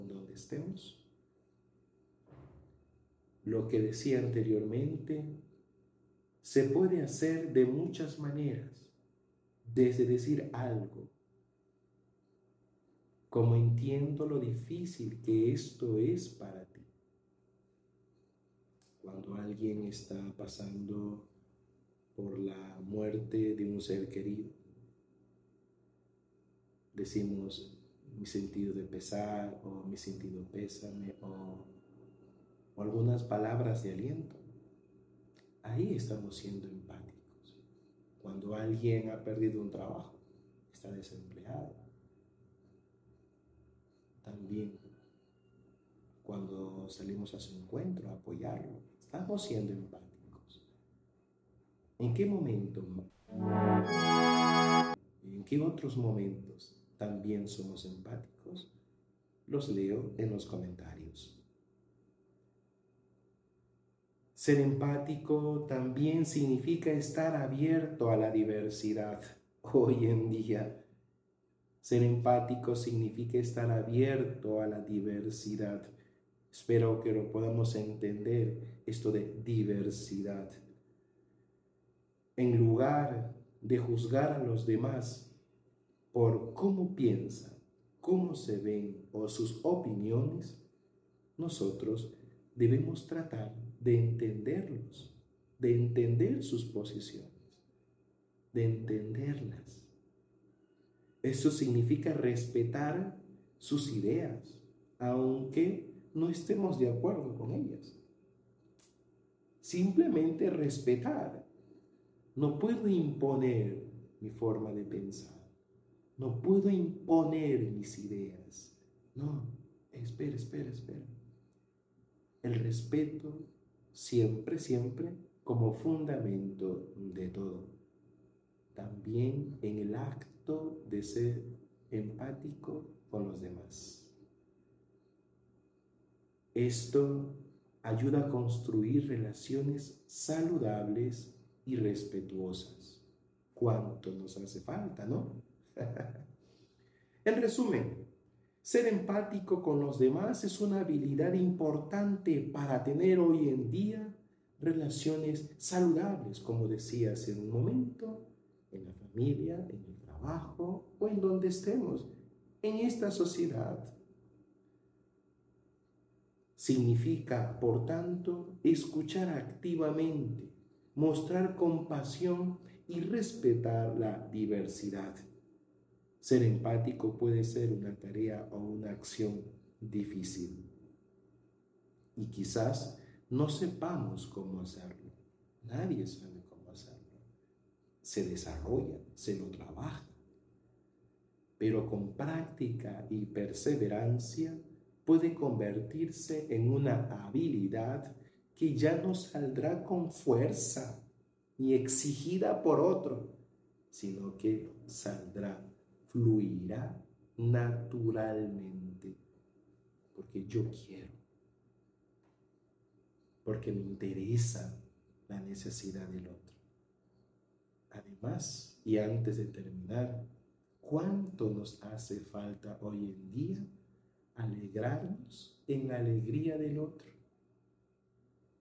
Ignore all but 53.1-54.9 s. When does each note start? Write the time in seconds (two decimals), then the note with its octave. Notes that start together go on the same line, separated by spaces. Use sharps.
53.31 G#2 F#3 A3
53.86 E3 B3 G#4 C#6 G#6